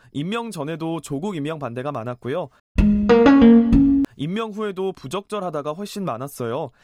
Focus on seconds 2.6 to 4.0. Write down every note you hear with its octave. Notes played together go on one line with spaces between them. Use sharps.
G#3
A#3
C#4
A#3
C#4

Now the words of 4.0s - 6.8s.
임명 후에도 부적절하다가 훨씬 많았어요.